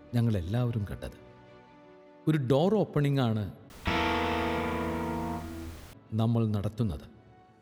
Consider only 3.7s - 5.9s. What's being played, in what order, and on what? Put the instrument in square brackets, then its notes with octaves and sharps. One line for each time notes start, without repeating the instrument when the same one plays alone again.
[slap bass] E2 [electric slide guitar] E3 A#3 A4